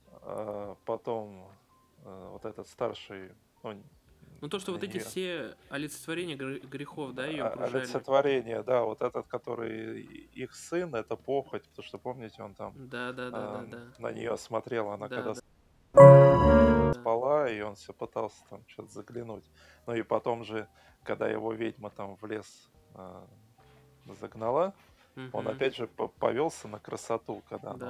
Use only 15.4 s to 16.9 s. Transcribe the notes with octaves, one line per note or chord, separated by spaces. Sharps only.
C#3 F3 C#5 B5
D2 A#3